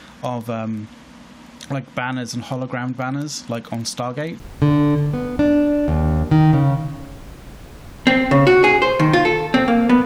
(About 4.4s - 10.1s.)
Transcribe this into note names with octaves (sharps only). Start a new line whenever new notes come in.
D3
B3
D4
D#2
D#3
C#3
C4
C#3
F#4
G#4
C5
D#3
F4
A4
C4
A#3
B3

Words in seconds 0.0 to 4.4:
of um, like banners and hologram banners, like on Stargate.